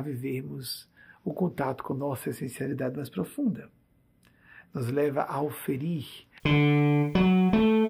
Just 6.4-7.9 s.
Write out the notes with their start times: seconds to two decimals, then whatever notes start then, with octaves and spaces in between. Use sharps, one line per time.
6.45 D3
7.15 F#3
7.53 A3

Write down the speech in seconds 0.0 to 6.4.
vivermos o contato com nossa essencialidade mais profunda. Nos leva a oferir